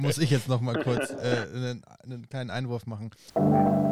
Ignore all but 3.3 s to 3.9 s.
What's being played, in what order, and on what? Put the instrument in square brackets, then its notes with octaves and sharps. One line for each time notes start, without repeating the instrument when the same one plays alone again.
[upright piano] G2 D3 A3 E5
G5
E5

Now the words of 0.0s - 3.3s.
muss ich jetzt noch mal kurz äh, einen, einen, kleinen Einwurf machen.